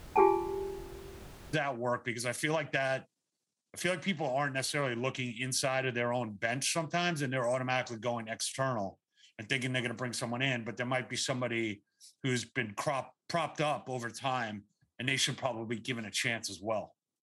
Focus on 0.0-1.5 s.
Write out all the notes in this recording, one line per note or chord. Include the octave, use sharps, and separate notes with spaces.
F4 G4 G#4 G#5 A5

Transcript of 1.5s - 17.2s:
that work? Because I feel like that, I feel like people aren't necessarily looking inside of their own bench sometimes and they're automatically going external and thinking they're going to bring someone in, but there might be somebody who's been crop, propped up over time and they should probably be given a chance as well.